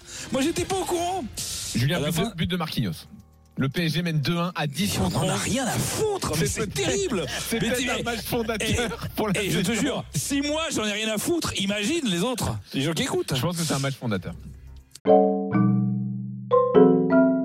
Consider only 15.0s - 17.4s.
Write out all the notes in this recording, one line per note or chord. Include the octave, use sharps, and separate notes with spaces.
G3 C#4 A4 C#5 D#5 F#5
B2 F3 G3 D#4
B4 C5 C6
E3 F#3 C4 F#4 G#4 A4
C4 E5 F6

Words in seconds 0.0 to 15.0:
Moi, j'étais pas au courant. Julien, but, fin- de, but de Marquinhos. Le PSG mène 2-1 à 10 On contre en a 11. rien à foutre. Mais c'est terrible. C'est peut-être un match fondateur pour la Et je te jure, si moi j'en ai rien à foutre, imagine les autres, les gens qui écoutent. Je pense que c'est un match fondateur.